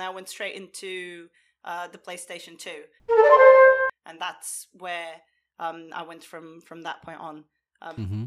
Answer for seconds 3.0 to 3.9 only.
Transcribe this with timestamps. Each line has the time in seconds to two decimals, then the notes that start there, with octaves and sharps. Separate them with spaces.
3.09 A#4
3.16 A4
3.23 D5
3.31 C6
3.38 C5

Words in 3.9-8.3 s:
and that's where um, I went from from that point on. Um, Mhm.